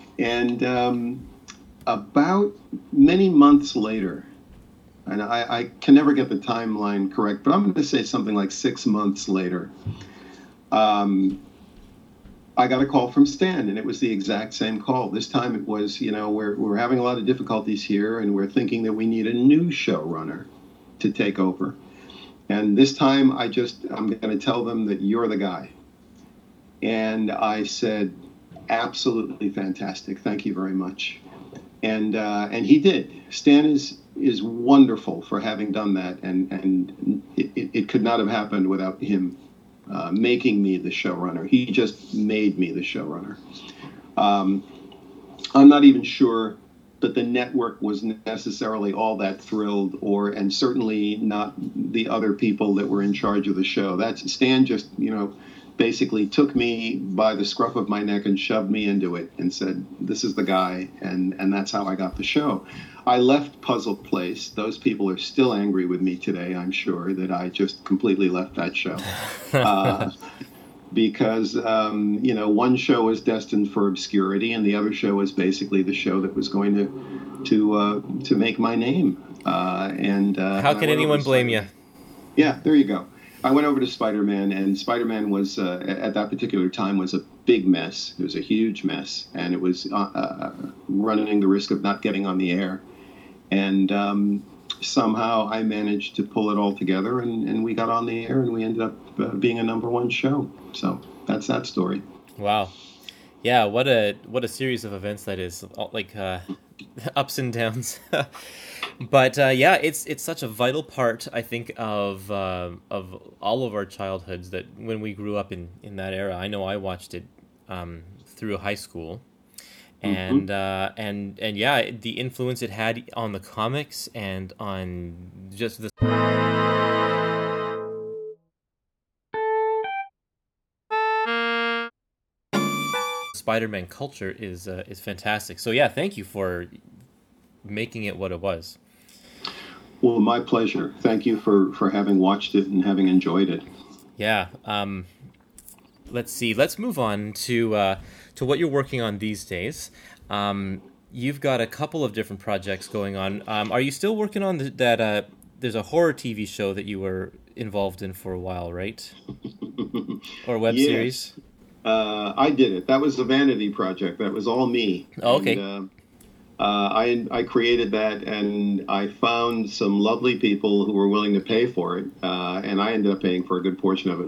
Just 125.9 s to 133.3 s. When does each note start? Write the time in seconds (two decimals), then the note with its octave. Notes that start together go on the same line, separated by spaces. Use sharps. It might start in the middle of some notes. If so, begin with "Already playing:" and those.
126.02 A2 E3 B3 A4 C5 D#5
129.34 A4
129.84 G5
130.91 A4
131.26 A#3
132.53 D3 G3 G#3 A#3 C#4 F4 D6
132.94 B4 G#5 A5